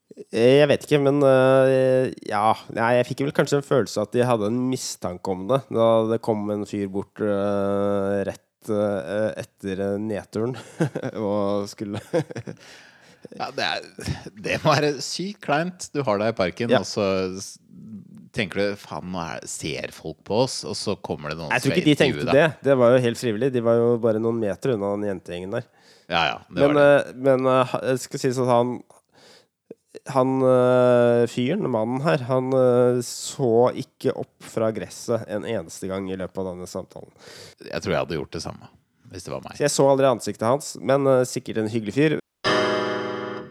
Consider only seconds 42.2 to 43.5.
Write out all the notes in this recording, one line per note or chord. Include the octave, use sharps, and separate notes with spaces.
G#2 B2 F3 G3 G#3